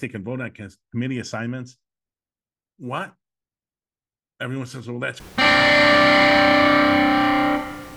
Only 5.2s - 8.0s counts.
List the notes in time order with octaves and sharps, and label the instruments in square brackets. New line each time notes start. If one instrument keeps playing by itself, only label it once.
[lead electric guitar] C4 D4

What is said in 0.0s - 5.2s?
they can vote on committee assignments. What? everyone says, well, that's